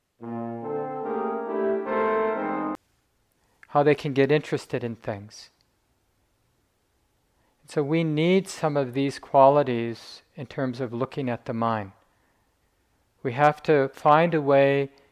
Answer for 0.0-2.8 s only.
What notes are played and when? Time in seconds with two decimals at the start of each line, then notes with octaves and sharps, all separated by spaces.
0.21 A#2
0.62 D3 C4 A4
1.03 A3 A#3 C#4 G4 G#4 A#4
1.46 A3 D4 E4 G4
1.85 G#1 A3 B3 A4 A#4 C5
2.36 E2 G#3 B3 C4 D#4